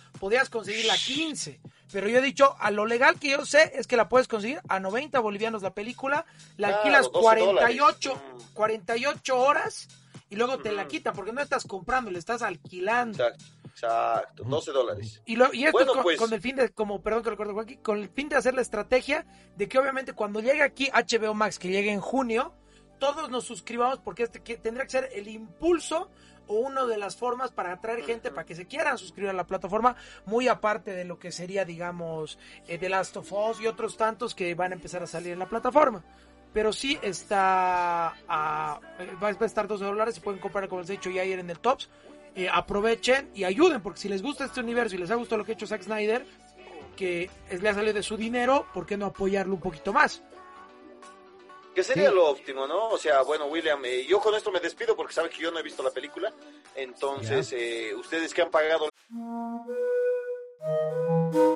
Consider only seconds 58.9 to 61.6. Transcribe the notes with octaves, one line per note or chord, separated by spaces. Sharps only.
A#3
B4
D#3 D#5
B4
E3
D#4 B4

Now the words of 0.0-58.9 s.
podías conseguir la 15. Pero yo he dicho, a lo legal que yo sé es que la puedes conseguir a 90 bolivianos la película, la alquilas 48, 48 horas y luego te la quita porque no estás comprando, le estás alquilando. Exacto, exacto 12 dólares. Y, lo, y esto pues con, el fin de, como, perdón que recuerdo aquí, con el fin de hacer la estrategia de que obviamente cuando llegue aquí HBO Max, que llegue en junio, todos nos suscribamos porque este que tendría que ser el impulso o una de las formas para atraer gente para que se quieran suscribir a la plataforma, muy aparte de lo que sería, digamos, eh, The Last of Us y otros tantos que van a empezar a salir en la plataforma. Pero sí está a, eh, va a estar 12 dólares y pueden comprar, como les he dicho ya ayer en el Tops. Eh, aprovechen y ayuden, porque si les gusta este universo y les ha gustado lo que ha hecho Zack Snyder, que le ha salido de su dinero, ¿por qué no apoyarlo un poquito más? Que sería lo óptimo, ¿no? O sea, bueno, William, eh, yo con esto me despido porque saben que yo no he visto la película. Entonces, eh, ustedes que han pagado